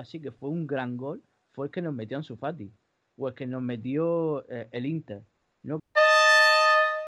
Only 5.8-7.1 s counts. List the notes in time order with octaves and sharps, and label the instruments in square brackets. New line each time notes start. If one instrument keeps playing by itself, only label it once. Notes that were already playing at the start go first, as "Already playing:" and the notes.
[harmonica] D#5 [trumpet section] A5